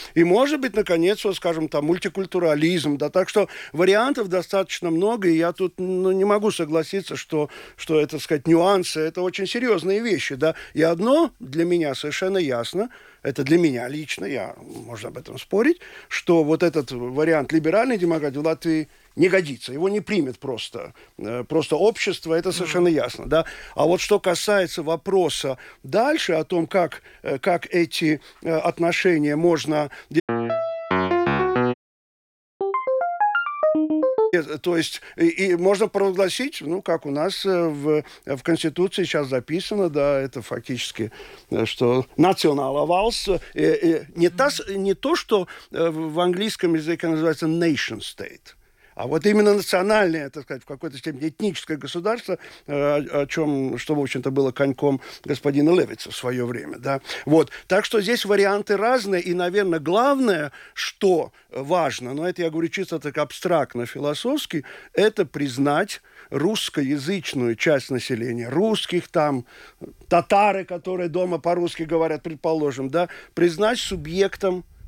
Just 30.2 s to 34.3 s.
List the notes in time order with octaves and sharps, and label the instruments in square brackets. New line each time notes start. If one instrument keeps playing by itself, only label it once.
[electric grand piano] A#2
E5
F#2
F4
C#2
F#4
B2
[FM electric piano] G4
C6
C5
F5
G#5
F6
D6
D#5
D#4
D#4
C5
A4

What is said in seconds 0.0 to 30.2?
И может быть, наконец, вот, скажем, там, мультикультурализм, да, так что вариантов достаточно много, и я тут ну, не могу согласиться, что, что это, так сказать, нюансы, это очень серьезные вещи, да. И одно для меня совершенно ясно, это для меня лично, я, можно об этом спорить, что вот этот вариант либеральной демократии в Латвии не годится, его не примет просто, э, просто общество, это совершенно ясно, да. А вот что касается вопроса дальше о том, как, э, как эти э, отношения можно,